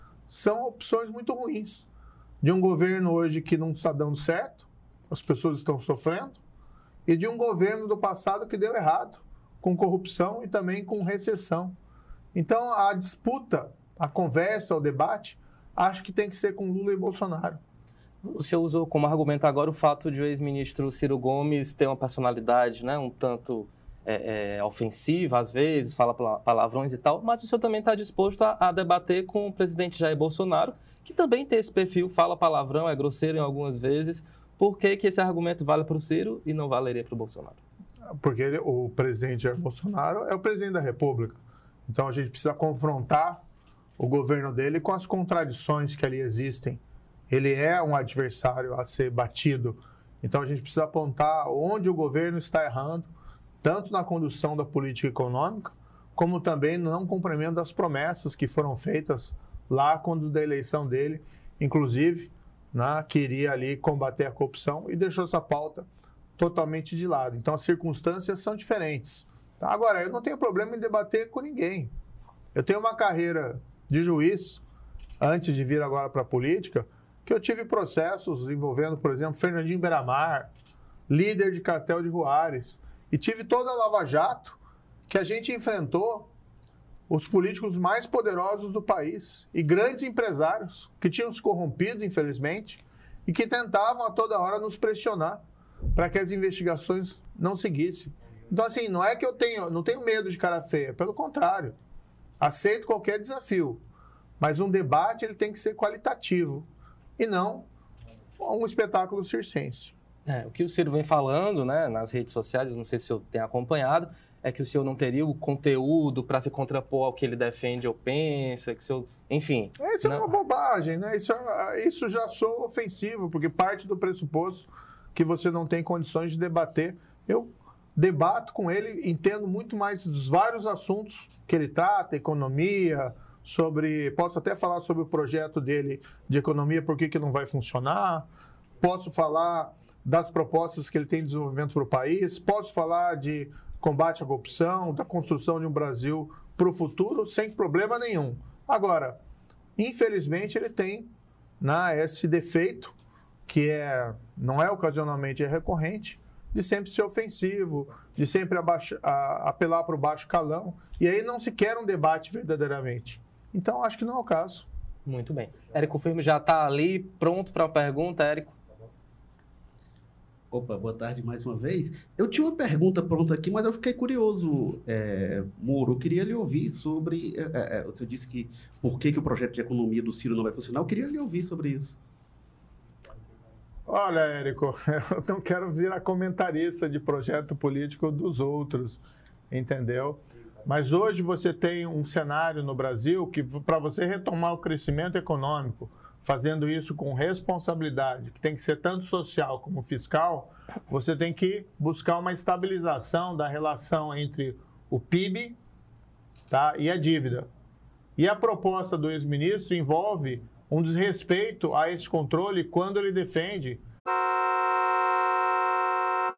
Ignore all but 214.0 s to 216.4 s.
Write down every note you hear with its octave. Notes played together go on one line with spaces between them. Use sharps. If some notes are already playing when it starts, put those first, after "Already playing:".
F#4 A#4 C5 E6